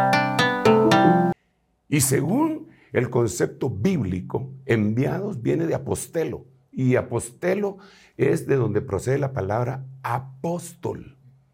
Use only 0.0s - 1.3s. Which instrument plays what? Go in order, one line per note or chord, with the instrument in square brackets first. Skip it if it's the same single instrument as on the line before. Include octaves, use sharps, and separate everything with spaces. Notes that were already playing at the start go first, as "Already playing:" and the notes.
Already playing: [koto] C3 G3
D4
B3
[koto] C3 [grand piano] A3 A4
[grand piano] E4
[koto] G3
[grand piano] F3 F4